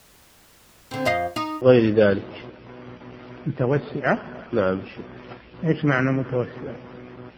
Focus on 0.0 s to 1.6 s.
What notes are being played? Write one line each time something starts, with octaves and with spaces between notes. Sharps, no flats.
D3 C4
F2 D#5 F5
D#4